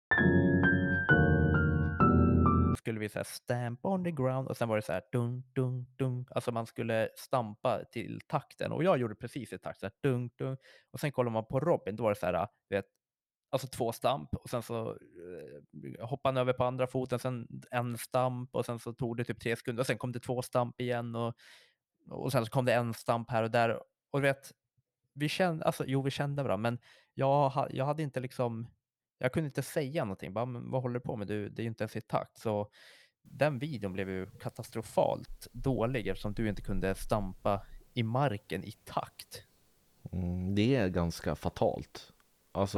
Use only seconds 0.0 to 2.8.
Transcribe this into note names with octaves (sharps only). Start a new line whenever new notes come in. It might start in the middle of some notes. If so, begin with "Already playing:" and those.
A6
G1 F#2 C#3 F3 G#6
G6
F1 D#2 D3 F#3 F#6
F6
F1 E2 B2 G3 E6
D6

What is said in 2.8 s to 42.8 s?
skulle vi säga Stamp on the ground och sen var det så här dun, dun, dun. Alltså man skulle stampa till takten och jag gjorde precis i takt, så här, dun, dun. Och sen kollar man på Robin, då var det så här, vet, alltså två stamp och sen så eh, hoppade han över på andra foten, sen en stamp och sen så tog det typ tre sekunder och sen kom det två stamp igen och, och sen så kom det en stamp här och där. Och du vet, vi kände, alltså jo vi kände varandra, men jag, jag hade inte liksom, jag kunde inte säga någonting, bara men vad håller du på med, du, det är ju inte ens i takt. Så den videon blev ju katastrofalt dålig eftersom du inte kunde stampa i marken i takt. Mm, det är ganska fatalt. Alltså